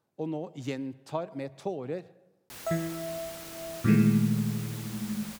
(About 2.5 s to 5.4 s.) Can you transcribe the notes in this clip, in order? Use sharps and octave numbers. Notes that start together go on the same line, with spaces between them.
E3 E5
A#2 D#3 E3 G#3 A3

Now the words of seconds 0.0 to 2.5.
og nå gjentar med tårer,